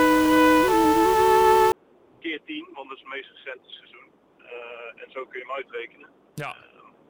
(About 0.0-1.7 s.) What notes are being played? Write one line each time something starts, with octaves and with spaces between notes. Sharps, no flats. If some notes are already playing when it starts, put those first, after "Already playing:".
Already playing: D#4 B4
B4
F#4
E4 A4
D#4
E4
F#4
F#4